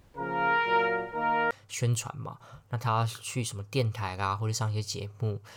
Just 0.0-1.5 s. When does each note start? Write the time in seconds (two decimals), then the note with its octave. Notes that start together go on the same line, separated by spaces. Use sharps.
0.16 C#3 F3 A#3 A#4
0.65 A#2 F#3 A#3
1.13 D#3 A#3 A#4